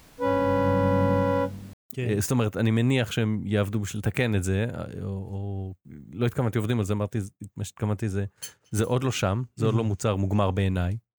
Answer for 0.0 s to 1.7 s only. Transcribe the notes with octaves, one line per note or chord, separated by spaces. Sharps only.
F#1 G2 C#4 B4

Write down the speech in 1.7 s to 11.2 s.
כן. אה, זאת אומרת אני מניח שהם יעבדו בשביל לתקן את זה או, או לא התכוונתי עובדים על זה אמרתי מה שהתכוונתי זה זה עוד לא שם זה עוד לא Mhm. מוצר מוגמר בעיניי